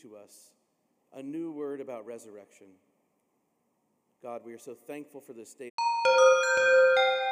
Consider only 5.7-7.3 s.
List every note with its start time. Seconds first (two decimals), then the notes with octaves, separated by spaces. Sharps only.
5.78 A#5
6.05 C5
6.18 D#6
6.43 G6
6.57 C5
6.97 G5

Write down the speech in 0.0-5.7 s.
to us a new word about resurrection. God, we are so thankful for this day